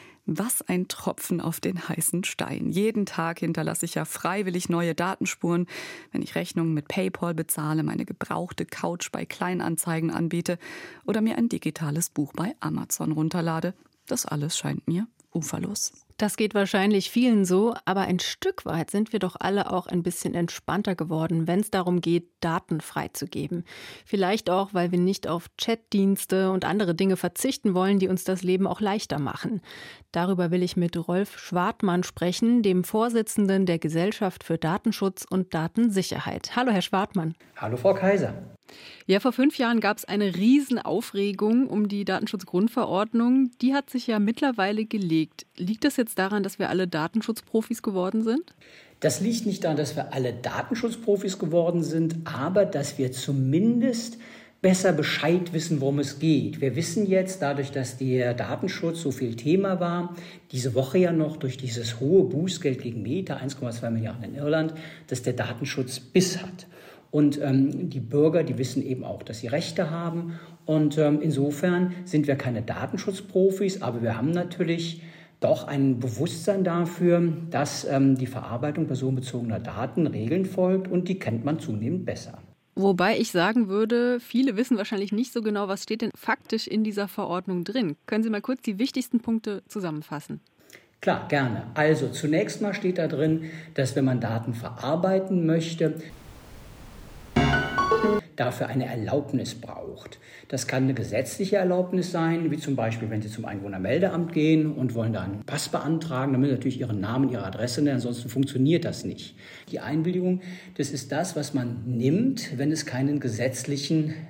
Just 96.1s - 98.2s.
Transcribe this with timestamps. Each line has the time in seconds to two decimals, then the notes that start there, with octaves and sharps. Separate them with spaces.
97.36 C#2
97.53 F#6
97.78 C#6
97.91 A4
98.03 G#3